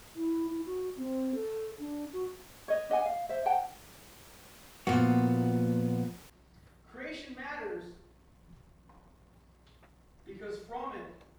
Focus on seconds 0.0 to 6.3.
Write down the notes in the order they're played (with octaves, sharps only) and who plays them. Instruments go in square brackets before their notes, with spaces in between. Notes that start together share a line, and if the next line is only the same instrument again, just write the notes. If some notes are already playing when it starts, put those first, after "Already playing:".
[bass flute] E4
E4
F#4
C4
A4
D4
F#4
[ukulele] C#5 D#5
D4 D#5 F#5 G#5
F5
C5 E5
F#5 G5 A5
[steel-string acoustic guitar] A#2 B3 [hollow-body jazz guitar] F3 A#3 F#4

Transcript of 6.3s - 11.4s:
Creation matters because from it